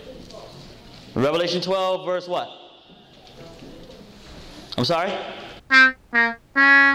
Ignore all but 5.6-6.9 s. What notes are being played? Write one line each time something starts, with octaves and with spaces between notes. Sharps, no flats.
C4
A#3
C#4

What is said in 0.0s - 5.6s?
Revelation 12, verse what? I'm sorry?